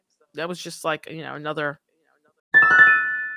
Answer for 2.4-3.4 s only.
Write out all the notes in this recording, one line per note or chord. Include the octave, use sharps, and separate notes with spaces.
A6
E6
F#6
A6
D#7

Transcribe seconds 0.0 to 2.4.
that was just like you know another